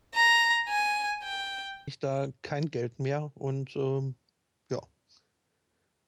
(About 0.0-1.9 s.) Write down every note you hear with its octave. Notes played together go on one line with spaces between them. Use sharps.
A#5
G#5
G5